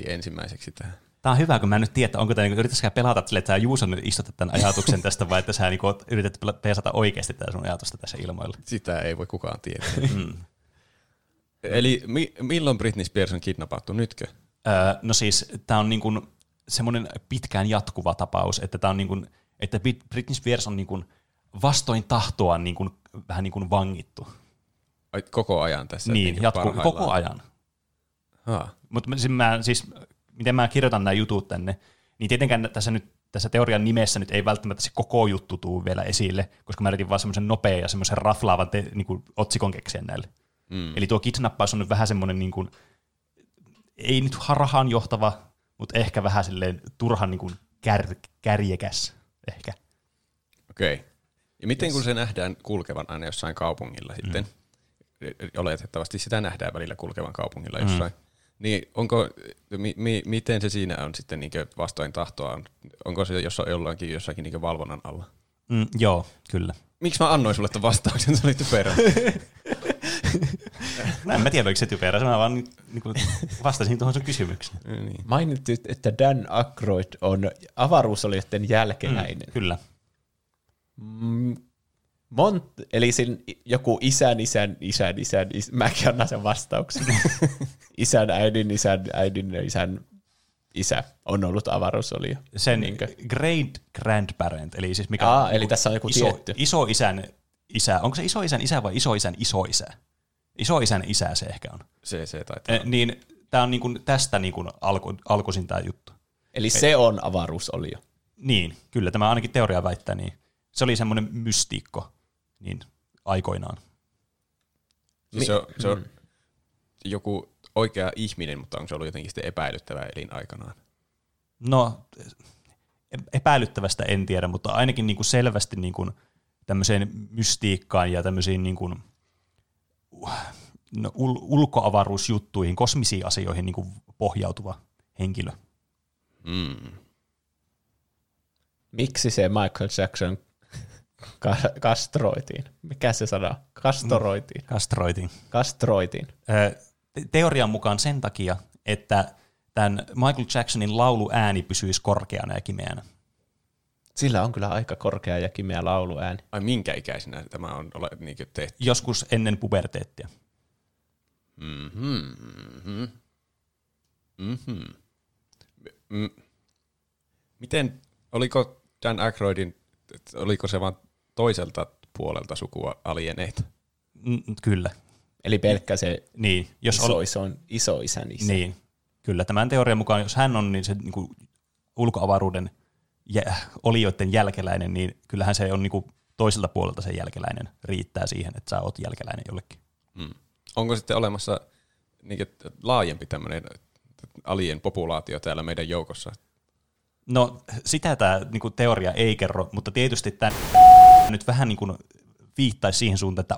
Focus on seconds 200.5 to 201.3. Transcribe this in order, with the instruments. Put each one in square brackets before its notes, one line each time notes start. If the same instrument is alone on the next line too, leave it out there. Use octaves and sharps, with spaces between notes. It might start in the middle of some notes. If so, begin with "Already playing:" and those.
[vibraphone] F#5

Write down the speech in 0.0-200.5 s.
ensimmäiseksi tähän. Tämä on hyvä, kun mä en nyt tiedä, että onko tämä, niin yritätkö pelata sille, että sä Juuso nyt istuttat tämän ajatuksen tästä, vai että sä niin yrität pela- pesata oikeasti tätä sun ajatusta tässä ilmoilla. Sitä ei voi kukaan tietää. Eli mi- milloin Britney Spears on kidnappattu? Nytkö? Öö, no siis tämä on niin kuin semmoinen pitkään jatkuva tapaus, että tämä on niin kuin, että Brit- Britney Spears on niin kuin vastoin tahtoa niin kuin, vähän niin kuin vangittu. Koko ajan tässä? niin, niinkö jatkuu koko ajan. Mutta siis, mä, siis, miten mä kirjoitan nämä jutut tänne, niin tietenkään tässä nyt tässä teorian nimessä nyt ei välttämättä se koko juttu tuu vielä esille, koska mä yritin vaan semmoisen nopean ja semmoisen raflaavan te, niin kuin otsikon keksiä näille. Mm. Eli tuo kidnappaus on nyt vähän semmoinen, niin kuin, ei nyt harhaan johtava, mutta ehkä vähän silleen turhan niin kuin kär, kärjekäs ehkä. Okei. Okay. Ja miten kun se nähdään kulkevan aina jossain kaupungilla sitten, oletettavasti sitä nähdään välillä kulkevan kaupungilla jossain, niin onko, mi, mi, miten se siinä on sitten niin vastoin tahtoa? Onko se jossain, jollakin jossakin niin valvonnan alla? Mm, joo, kyllä. Miksi mä annoin sulle tämän vastauksen? Se oli typerä. No, en mä tiedä, oliko se typerä, mä vaan niin kuin, vastasin tuohon sun kysymykseen. Niin. Mainitsit, että Dan Aykroyd on avaruusolijoiden jälkeläinen. Mm, kyllä. Mont, eli sin, joku isän, isän, isän, isän, isän mäkin annan sen vastauksen. isän, äidin, isän, äidin, isän, isä on ollut avaruusolio. Sen Niinkö? great grandparent, eli siis mikä Aa, on eli tässä on joku iso, tietty. isoisän isä. Onko se isoisän isä vai isoisän isoisä? Isoisän isä se ehkä on. Se, se taitaa. Eh, niin tämä on niinku tästä niinku alku, alkuisin tämä juttu. Eli se on avaruusolio. Niin, kyllä tämä ainakin teoria väittää niin. Se oli semmoinen mystiikko niin aikoinaan. Siis se on, se on joku oikea ihminen, mutta onko se ollut jotenkin sitten epäilyttävä elin aikanaan? No, epäilyttävästä en tiedä, mutta ainakin niin kuin selvästi niin kuin tämmöiseen mystiikkaan ja tämmöisiin niin kuin, no, ul- ulkoavaruusjuttuihin, kosmisiin asioihin niin kuin pohjautuva henkilö. Mm. Miksi se Michael Jackson ka- kastroitiin? Mikä se sana? Kastoroitiin. Kastroitiin. Ö, te- Teorian mukaan sen takia, että tämän Michael Jacksonin laulu ääni pysyisi korkeana ja kimeänä. Sillä on kyllä aika korkea ja kimeä lauluääni. Ai minkä ikäisenä tämä on ole, niin tehty? Joskus ennen puberteettia. Mm-hmm. Mm-hmm. Mm. Miten, oliko Dan Aykroydin, oliko se vaan toiselta puolelta sukua alieneita? Mm, kyllä. Eli pelkkä se Niin, jos iso, ol, iso, iso isän isä. niin, kyllä. Tämän teorian mukaan, jos hän on niin se niin kuin, ulkoavaruuden jä, olijoiden jälkeläinen, niin kyllähän se on niin kuin, toiselta puolelta se jälkeläinen riittää siihen, että sä oot jälkeläinen jollekin. Mm. Onko sitten olemassa niin, laajempi tämmöinen alien populaatio täällä meidän joukossa? No sitä tämä niin teoria ei kerro, mutta tietysti tämä